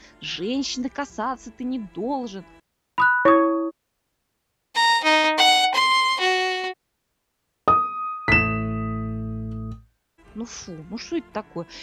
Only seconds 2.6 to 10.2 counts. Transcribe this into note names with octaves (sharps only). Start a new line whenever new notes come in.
B5 D#6 F#6
E4 C#5 D#6
A#5
D#4
F#5
C6
F#4
D#6
A1 A2 A3 B6 E7